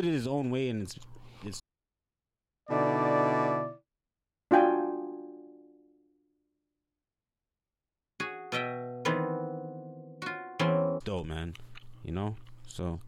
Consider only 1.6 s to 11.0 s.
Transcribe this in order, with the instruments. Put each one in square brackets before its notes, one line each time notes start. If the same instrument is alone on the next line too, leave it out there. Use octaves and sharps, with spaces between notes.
[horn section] B2 D3 D#4 E4 D5
[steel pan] D4 F4 F#4 G5 G#5
[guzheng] F#4 G#4
B2 D#5 E5 G5
D#3 E3 B3 C4
F4 F#4
E2 E3 C4 C#4 C6